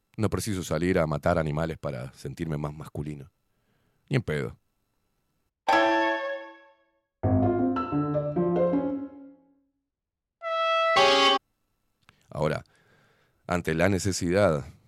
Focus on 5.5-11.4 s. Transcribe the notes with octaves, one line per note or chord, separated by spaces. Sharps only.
E4 C#5 G5 A5
G#1
F4
C4
E6
D3
D5
F3
C5
C#4
E5
C#4 G4 G#4 C#5